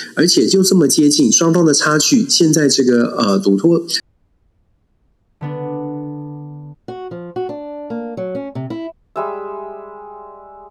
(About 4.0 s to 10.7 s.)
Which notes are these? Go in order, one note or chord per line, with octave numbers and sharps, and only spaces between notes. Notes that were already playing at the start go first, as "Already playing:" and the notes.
D3 B3 D4
F#4
F3
F#4
D4
A#3
F#3
C#4
C3
E4
G3 G#3 E5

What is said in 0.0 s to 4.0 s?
而且就这么接近，双方的差距，现在这个呃，鲁托